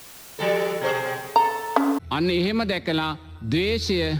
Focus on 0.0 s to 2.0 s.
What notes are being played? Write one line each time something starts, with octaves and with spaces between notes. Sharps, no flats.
F3 G3 A4
B2 G#4 C5
A4 A#5
C#4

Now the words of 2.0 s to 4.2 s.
අන්න එහෙම දැකලා දේශය